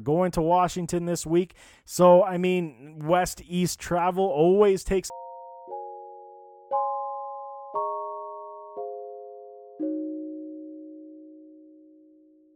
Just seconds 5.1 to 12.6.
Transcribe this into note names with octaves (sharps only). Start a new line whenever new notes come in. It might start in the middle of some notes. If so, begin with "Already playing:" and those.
Already playing: C5 F5 A#5
F#4 A#4 C#5 G#5
C#5 G#5 C6
G#4 D#5 A#5 C#6
G#4 C5 F5
D#4 F#4 C#5